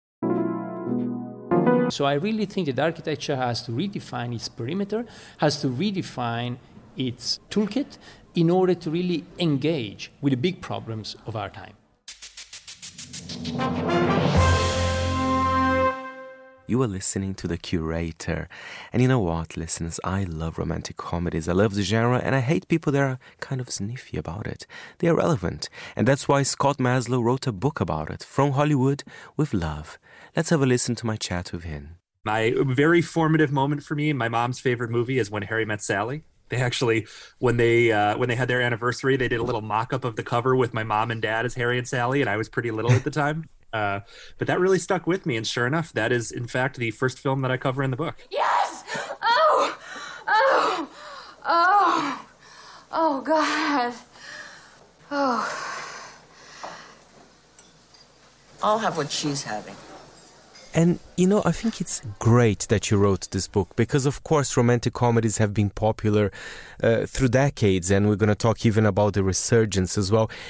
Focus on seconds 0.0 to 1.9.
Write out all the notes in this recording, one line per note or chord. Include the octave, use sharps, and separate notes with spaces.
B2 F#3 A3 C#4 E4
F4
E4
B2 G#3 B3
D#3 F3 F#3 A#3 C#4 F4
B3 B4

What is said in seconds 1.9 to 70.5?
So I really think that architecture has to redefine its perimeter, has to redefine its toolkit in order to really engage with the big problems of our time. You are listening to The Curator. And you know what, listeners? I love romantic comedies. I love the genre, and I hate people that are kind of sniffy about it. They are relevant. And that's why Scott Meslow wrote a book about it, From Hollywood with Love. Let's have a listen to my chat with him. My very formative moment for me, my mom's favorite movie is When Harry Met Sally. They actually, when they uh, when they had their anniversary, they did a little mock-up of the cover with my mom and dad as Harry and Sally, and I was pretty little at the time. Uh, but that really stuck with me, and sure enough, that is in fact the first film that I cover in the book. Yes! Oh! Oh! Oh! Oh, God. Oh. I'll have what she's having. And you know, I think it's great that you wrote this book because, of course, romantic comedies have been popular uh, through decades, and we're going to talk even about the resurgence as well.